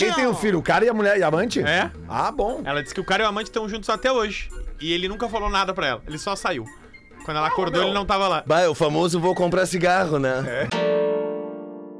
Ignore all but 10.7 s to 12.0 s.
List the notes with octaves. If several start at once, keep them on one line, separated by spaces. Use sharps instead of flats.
F3 G3 A3 A#3 D4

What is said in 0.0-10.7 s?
Quem tem o filho? O cara e a mulher e a amante? É. Ah, bom. Ela disse que o cara e o amante estão juntos até hoje. E ele nunca falou nada pra ela. Ele só saiu. Quando ela acordou, ele não tava lá. Bah, é o famoso vou comprar cigarro, né?